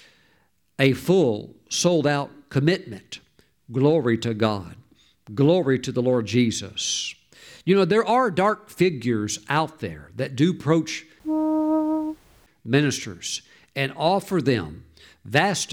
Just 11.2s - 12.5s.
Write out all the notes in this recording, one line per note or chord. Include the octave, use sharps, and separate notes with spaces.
D#4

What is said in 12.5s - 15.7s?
ministers and offer them vast